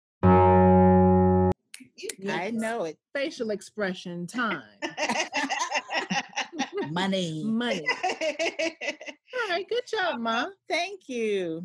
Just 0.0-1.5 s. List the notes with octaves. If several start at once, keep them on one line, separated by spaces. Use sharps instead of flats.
F#2